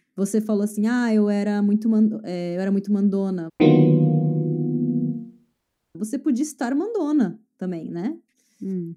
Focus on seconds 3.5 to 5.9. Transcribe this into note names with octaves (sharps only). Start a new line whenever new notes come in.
D3 D#3 F#3 A#3 B3 F4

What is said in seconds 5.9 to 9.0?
Você podia estar mandona também, né? Hum.